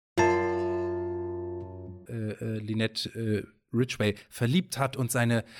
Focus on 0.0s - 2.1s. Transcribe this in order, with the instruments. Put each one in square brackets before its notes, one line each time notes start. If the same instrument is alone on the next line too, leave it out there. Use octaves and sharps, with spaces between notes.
[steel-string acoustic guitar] F#2 [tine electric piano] F4 A5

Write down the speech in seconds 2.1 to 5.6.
äh, äh, Lynette äh, Ridgway verliebt hat und seine,